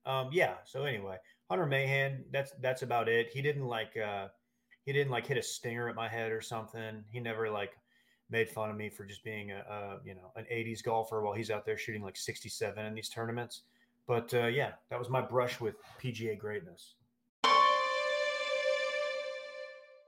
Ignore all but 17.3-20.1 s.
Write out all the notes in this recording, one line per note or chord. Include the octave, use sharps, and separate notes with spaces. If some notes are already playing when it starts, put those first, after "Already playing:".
C5 D5 C6 C#6